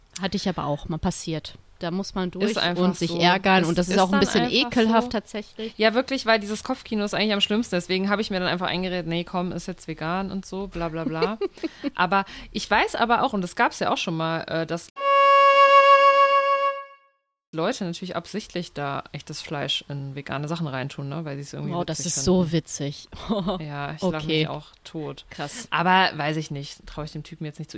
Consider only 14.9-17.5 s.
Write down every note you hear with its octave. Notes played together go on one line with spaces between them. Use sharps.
C#5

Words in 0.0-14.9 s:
Hatte ich aber auch mal passiert. Da muss man durch und sich so. ärgern Es und das ist ist auch ein bisschen ekelhaft so. tatsächlich. ja, wirklich, weil dieses Kopfkino ist eigentlich am schlimmsten. Deswegen habe ich mir dann einfach eingeredet, nee, komm, ist jetzt vegan und so, bla bla bla. aber ich weiß aber auch, und das gab es ja auch schon mal, äh, dass